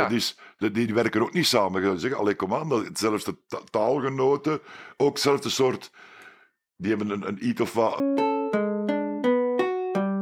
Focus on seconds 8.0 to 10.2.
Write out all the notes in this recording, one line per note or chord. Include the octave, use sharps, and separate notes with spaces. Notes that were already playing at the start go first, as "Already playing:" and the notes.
Already playing: C#4
A4
G#3
D4
B3
F#4
G3